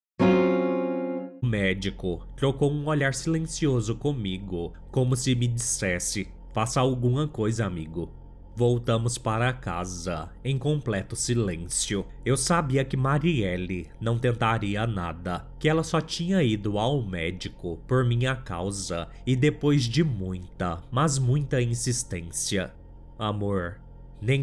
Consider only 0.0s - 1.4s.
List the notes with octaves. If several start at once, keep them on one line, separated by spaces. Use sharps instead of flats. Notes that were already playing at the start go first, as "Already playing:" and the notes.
F#3 C4 C#4 F4